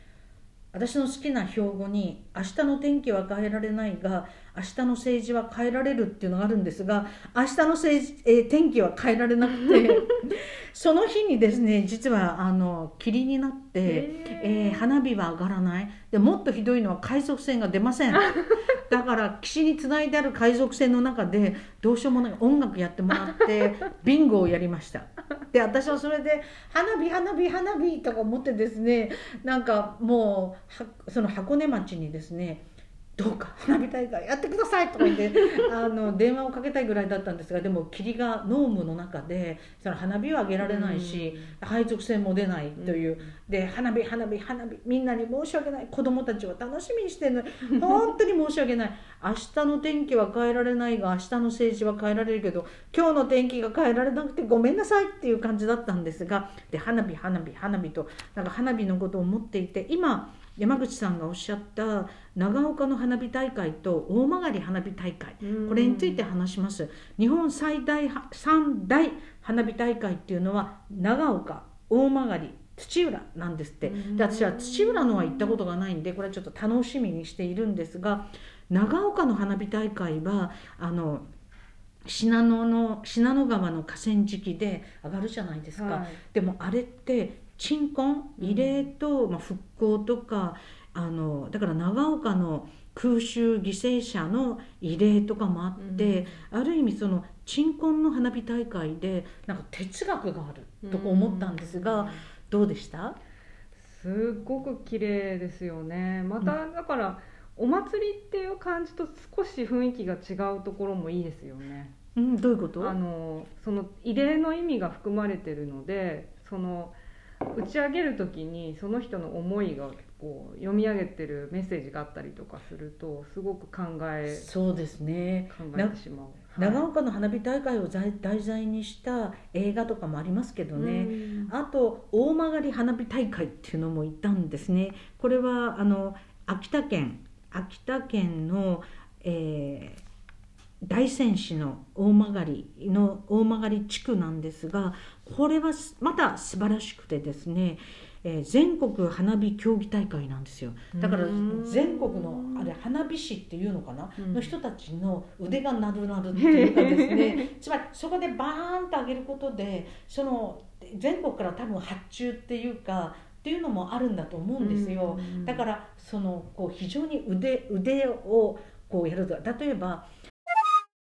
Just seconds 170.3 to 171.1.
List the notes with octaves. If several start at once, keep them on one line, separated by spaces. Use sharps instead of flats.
F5
A5
D#6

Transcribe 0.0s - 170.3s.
私の好きな標語に「明日の天気は変えられないが明日の政治は変えられる」っていうのがあるんですが明日の政治、えー、天気は変えられなくてその日にですね実はあの霧になって、えー、花火は上がらない。でもっとひどいのは海賊船が出ません。だから岸につないである海賊船の中でどうしようもない。音楽やってもらってビンゴをやりましたで私はそれで「花火花火花火」とか思ってですねなんかもうその箱根町にですねどうか花火大会やってくださいとか言ってあの電話をかけたいぐらいだったんですがでも霧が濃霧の中でその花火は上げられないし、うん、配属船も出ないという、うん、で花火花火花火みんなに申し訳ない。子供たちは楽しみにしてるのに本当に申し訳ない。明日の天気は変えられないが明日の政治は変えられるけど今日の天気が変えられなくてごめんなさいっていう感じだったんですがで花火花火花火となんか花火のことを思っていて今山口さんがおっしゃった長岡の花火大会と大曲花火大会これについて話します。日本最大三大花火大会っていうのは長岡大曲土浦なんですって。で私は土浦のは行ったことがないんでこれはちょっと楽しみにしているんですが長岡の花火大会はあの信濃の信濃川の河川敷で上がるじゃないですか、はい、でもあれって鎮魂慰霊と、まあ、復興とかあのだから長岡の空襲犠牲者の慰霊とかもあって、うん、ある意味その鎮魂の花火大会でなんか哲学があると思ったんですが、うん、どうでした？すごく綺麗ですよね。また、だからお祭りっていう感じと少し雰囲気が違うところもいいですよね。うん、どういうこと？あのその慰霊の意味が含まれてるのでその打ち上げる時にその人の思いがこう読み上げてるメッセージがあったりとかするとすごく考えそうですね。考えてしまう、長岡の花火大会を題材にした映画とかもありますけどね。あと大曲花火大会っていうのも行ったんですね。これはあの秋田県秋田県の、えー大仙市の大曲の大曲地区なんですがこれはまた素晴らしくてですね、えー、全国花火競技大会なんですよ。だから全国のあれ花火師っていうのかな、の人たちの腕がなるなるっていうかですね。つまりそこでバーンと上げることでその全国から多分発注っていうかっていうのもあるんだと思うんですよ、だからそのこう非常に腕腕をこうやると例えば